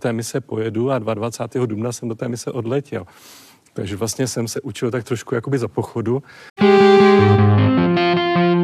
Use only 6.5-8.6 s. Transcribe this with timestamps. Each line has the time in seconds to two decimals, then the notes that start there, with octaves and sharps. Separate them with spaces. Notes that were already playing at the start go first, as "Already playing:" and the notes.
6.61 G#3 G4
6.80 G#3
7.00 G#3
7.19 G#2
7.38 G#2
7.58 C4
7.77 F3
7.97 F4
8.17 F4
8.36 F3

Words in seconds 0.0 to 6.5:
té mise pojedu a 22. dubna jsem do té mise odletěl. Takže vlastně jsem se učil tak trošku jakoby za pochodu,